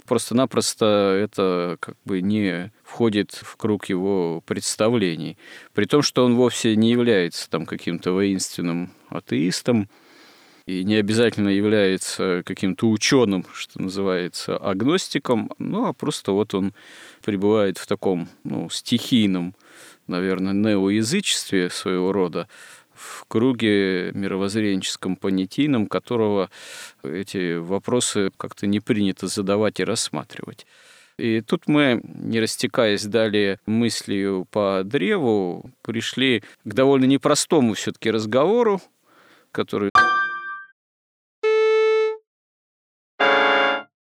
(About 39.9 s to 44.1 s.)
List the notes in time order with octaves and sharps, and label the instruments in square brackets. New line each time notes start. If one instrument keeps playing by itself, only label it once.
[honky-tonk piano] D6 G6
[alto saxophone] A4
[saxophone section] A2 D3 G#3 C#4 F5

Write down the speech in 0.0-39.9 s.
просто-напросто это как бы не входит в круг его представлений. При том, что он вовсе не является там каким-то воинственным атеистом, и не обязательно является каким-то ученым, что называется, агностиком, ну а просто вот он пребывает в таком ну, стихийном, наверное, неоязычестве своего рода, в круге мировоззренческом, понятийном, которого эти вопросы как-то не принято задавать и рассматривать. И тут мы, не растекаясь далее мыслью по древу, пришли к довольно непростому все-таки разговору, который,